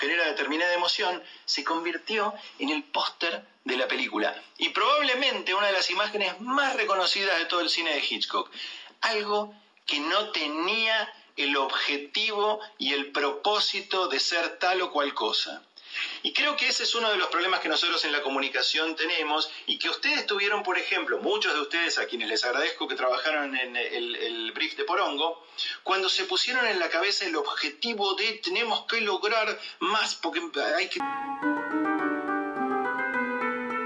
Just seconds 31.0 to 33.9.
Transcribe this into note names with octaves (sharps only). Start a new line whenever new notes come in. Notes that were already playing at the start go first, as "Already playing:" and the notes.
Already playing: C#4 A#4
D4 B4
A#4
D#4 A4
G4
D4 F#4
G4
C4 G4
G#4
B4
C5
B3 B4
A4
A4